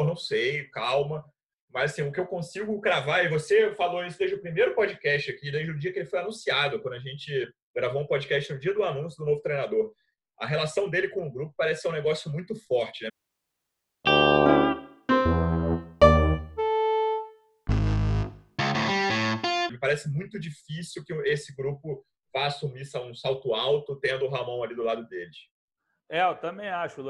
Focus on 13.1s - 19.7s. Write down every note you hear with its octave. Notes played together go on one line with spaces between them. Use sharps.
D2 G4
C#4 E4
C4
E2
D#2 D5
A4
G#1
C#2
D2 A2
G3
A2
F4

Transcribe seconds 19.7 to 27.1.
Me parece muito difícil que esse grupo vá assumir um salto alto, tendo o Ramon ali do lado deles. É, eu também acho, Lu.